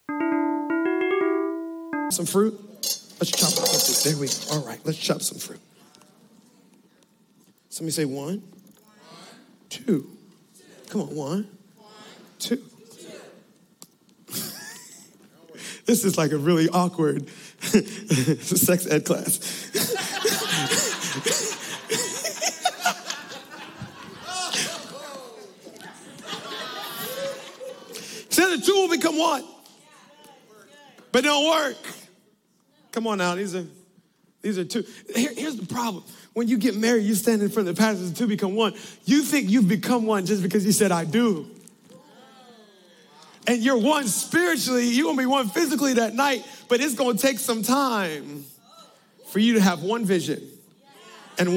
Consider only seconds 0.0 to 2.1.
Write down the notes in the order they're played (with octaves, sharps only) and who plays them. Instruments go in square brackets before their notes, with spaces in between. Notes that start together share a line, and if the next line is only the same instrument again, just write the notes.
[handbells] D4
E4
D4
E4
F#4
F#4
G4
E4
D4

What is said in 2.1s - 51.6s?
some fruit? Let's chop up some fruit. There we go. All right, let's chop some fruit. Somebody say one, two. Come on, one, two. this is like a really awkward sex ed class. Said the two will become one, but don't work. Come on now, these are these are two. Here, here's the problem when you get married, you stand in front of the pastors and two become one. You think you've become one just because you said, I do. And you're one spiritually, you're gonna be one physically that night, but it's gonna take some time for you to have one vision and